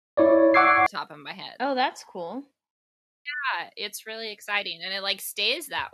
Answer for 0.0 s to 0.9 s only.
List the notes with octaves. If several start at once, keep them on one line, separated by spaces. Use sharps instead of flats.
E4 C#5 D5
F#5 C#6 D6 E6 G#6 C7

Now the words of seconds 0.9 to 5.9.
top of my head. oh, that's cool. Yeah, it's really exciting and it like stays that